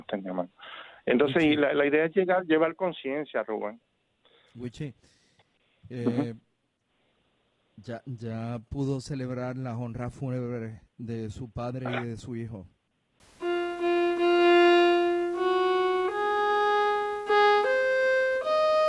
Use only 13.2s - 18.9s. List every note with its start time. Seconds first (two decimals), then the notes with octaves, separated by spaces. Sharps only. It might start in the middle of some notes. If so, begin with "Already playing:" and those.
13.41 F4
13.81 F4
14.19 F4
15.35 F#4
16.12 G#4
17.28 G#4
17.66 C5
18.44 D#5